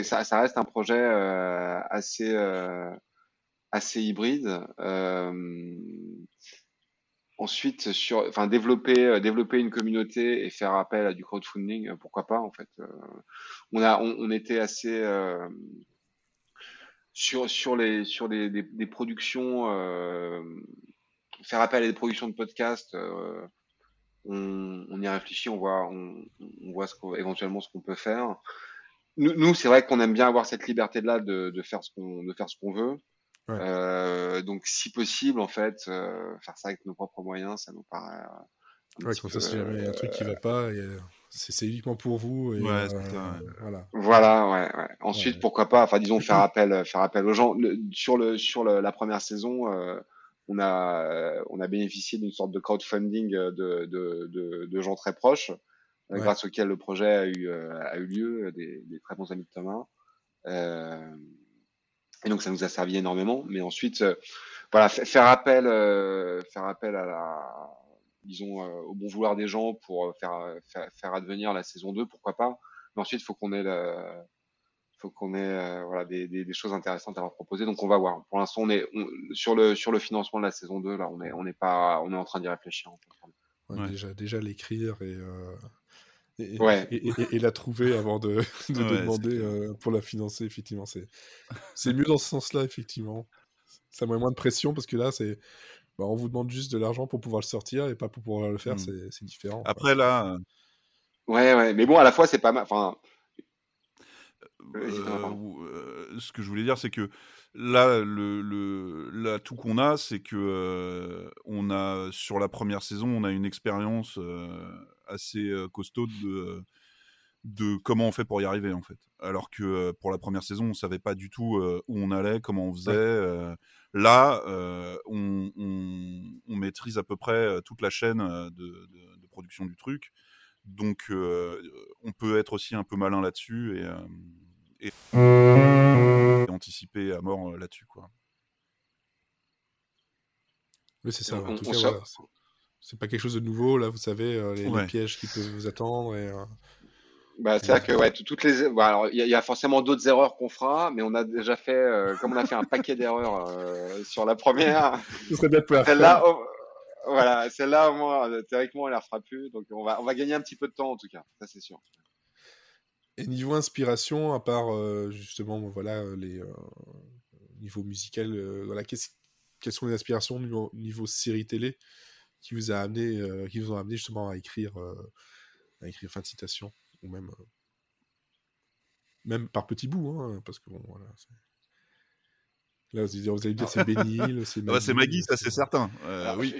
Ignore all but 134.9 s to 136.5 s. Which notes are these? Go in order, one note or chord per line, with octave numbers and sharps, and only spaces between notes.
B2
C#3
B2